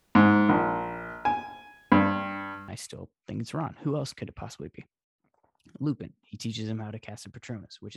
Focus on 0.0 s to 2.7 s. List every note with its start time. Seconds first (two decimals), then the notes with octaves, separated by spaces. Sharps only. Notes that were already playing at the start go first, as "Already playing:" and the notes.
0.15 G#2
0.49 A#1
1.25 G#5
1.92 G2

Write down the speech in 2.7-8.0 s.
I still think it's Ron. Who else could it possibly be? Lupin. He teaches him how to cast a Patronus, which